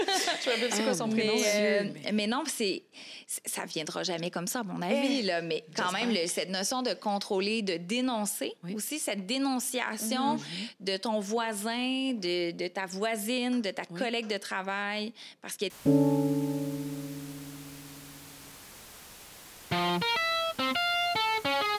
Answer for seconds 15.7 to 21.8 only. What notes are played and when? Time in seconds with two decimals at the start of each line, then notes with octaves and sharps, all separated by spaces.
15.85 D3 C#4 D4 A4
19.72 F3
20.02 A#4
20.16 E5
20.59 C4
20.76 F5
21.16 A4
21.45 C#4
21.61 G#4